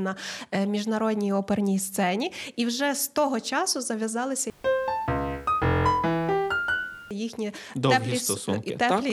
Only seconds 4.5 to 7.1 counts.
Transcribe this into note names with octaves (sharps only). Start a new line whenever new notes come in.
C5
A5
C#2
D#6
F1
B5
E3
G4
F6
F#6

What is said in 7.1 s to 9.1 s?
їхні Довгі теплі стосунки, теплі так?